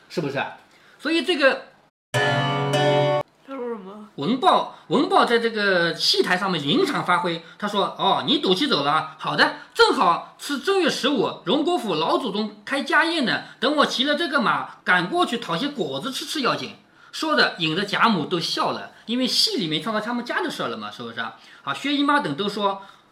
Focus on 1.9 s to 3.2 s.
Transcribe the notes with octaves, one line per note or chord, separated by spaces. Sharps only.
C#3 F#3 B3 D4
D4 F#4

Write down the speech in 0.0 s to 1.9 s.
是不是？所以这个